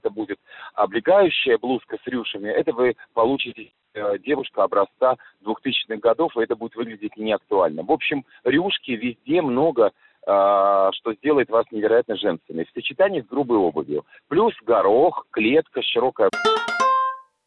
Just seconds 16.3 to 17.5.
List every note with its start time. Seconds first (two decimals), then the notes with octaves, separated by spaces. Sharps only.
16.33 F5
16.45 A4
16.56 A#4
16.68 F5
16.80 C5